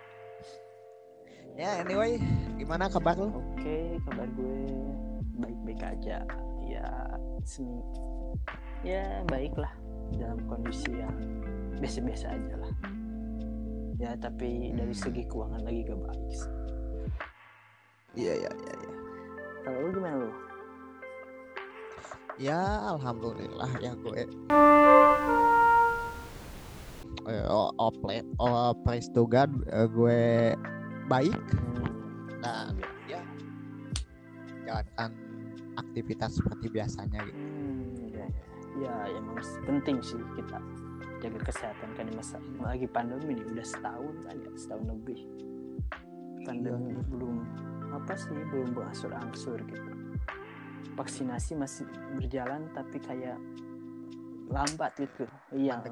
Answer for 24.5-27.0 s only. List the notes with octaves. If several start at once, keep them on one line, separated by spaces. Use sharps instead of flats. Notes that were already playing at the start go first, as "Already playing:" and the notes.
Already playing: D4
C5
A#4